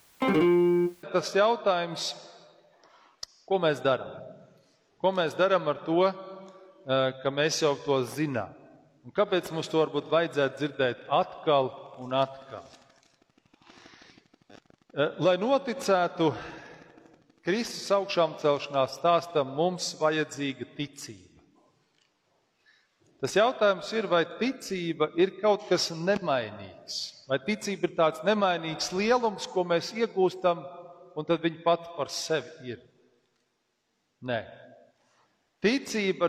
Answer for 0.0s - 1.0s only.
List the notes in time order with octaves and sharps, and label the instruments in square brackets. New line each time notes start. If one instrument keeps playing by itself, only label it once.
[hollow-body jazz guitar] C4
G3
D#3
F3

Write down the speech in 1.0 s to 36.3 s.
ir tas jautājums, ko mēs darām? Ko mēs darām ar to, ka mēs jau to zinām? Un kāpēc mums to varbūt vajadzētu dzirdēt atkal un atkal? Lai noticētu Kristus augšām celšanās stāstam, mums vajadzīga ticība. Tas jautājums ir, vai ticība ir kaut kas nemainīgs, vai ticība ir tāds nemainīgs lielums, ko mēs iegūstam, un tad viņa pati par sevi ir. Nē. Ticība